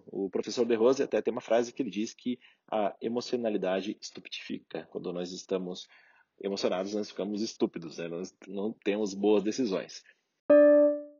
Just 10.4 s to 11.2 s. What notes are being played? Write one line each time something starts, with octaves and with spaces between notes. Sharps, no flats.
D4 D5